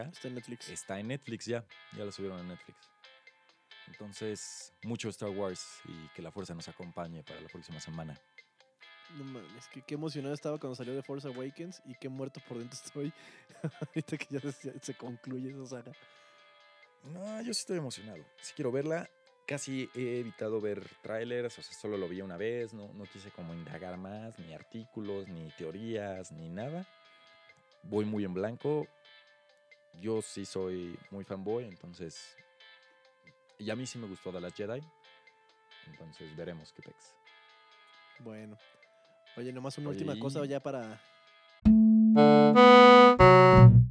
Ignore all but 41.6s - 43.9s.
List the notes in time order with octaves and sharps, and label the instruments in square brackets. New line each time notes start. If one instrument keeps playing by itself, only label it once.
[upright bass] A3
[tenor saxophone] D3
B3
[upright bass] C3 [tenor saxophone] F#3
[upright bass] B1 A#2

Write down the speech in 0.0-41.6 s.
Está en Netflix. Está en Netflix ya, ya lo subieron a Netflix. Entonces, mucho Star Wars y que la fuerza nos acompañe para la próxima semana. No mames, que qué emocionado estaba cuando salió de Force Awakens y qué muerto por dentro estoy. Ahorita que ya se, se concluye esa saga. No, yo sí estoy emocionado. Sí quiero verla. casi he evitado ver trailers, o sea, solo lo vi una vez, no, no quise como indagar más, ni artículos, ni teorías, ni nada. Voy muy en blanco. Yo sí soy muy fanboy, entonces... Y a mí sí me gustó The Last Jedi. Entonces veremos qué pex. Bueno. Oye, nomás una Oye, última cosa ya para,